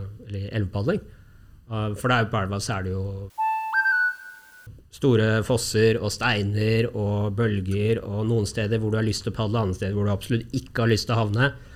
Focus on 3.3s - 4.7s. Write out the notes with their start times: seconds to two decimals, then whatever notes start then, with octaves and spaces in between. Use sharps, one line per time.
3.38 A5
3.73 G6
3.84 G6
3.92 F#6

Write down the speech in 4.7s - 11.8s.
store fosser og steiner og bølger, og noen steder hvor du har lyst til å padle, andre steder hvor du absolutt ikke har lyst til å havne.